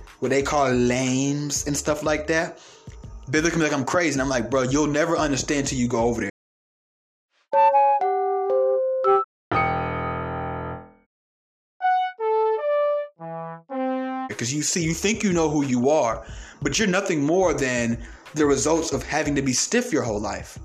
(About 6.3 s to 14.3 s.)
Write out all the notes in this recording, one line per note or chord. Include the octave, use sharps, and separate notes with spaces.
C#5 A5
G#5
G4 F#5
C5
G4 E6
E1 G5 D#6 C#7
F#5
A4
D5
E3
C4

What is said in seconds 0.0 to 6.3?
what they call lames and stuff like that, they look at me like I'm crazy. And I'm like, bro, you'll never understand till you go over there.